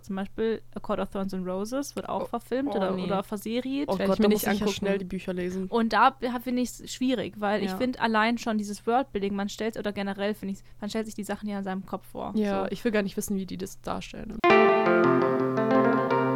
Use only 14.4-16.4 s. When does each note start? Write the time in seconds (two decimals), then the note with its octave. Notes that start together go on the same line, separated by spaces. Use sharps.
14.44 F4
14.50 A3 G4
14.69 A3
14.86 F3
15.04 C3
15.22 C3
15.40 C3
15.57 A3
15.71 C3 C4
15.85 A#3
15.93 C3 C4
16.11 C3 A#4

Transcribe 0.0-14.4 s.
Zum Beispiel A Court of Thorns and Roses wird auch Oh, verfilmt oh, oder, nee. oder verseriert. Oh Gott, ich mir da nicht muss ich ja angucken. schnell die Bücher lesen. Und da finde ich es schwierig, weil ich Ja. finde allein schon dieses Worldbuilding, man stellt, oder generell finde ich, man stellt sich die Sachen ja in seinem Kopf vor. Ja, so. ich will gar nicht wissen, wie die das darstellen.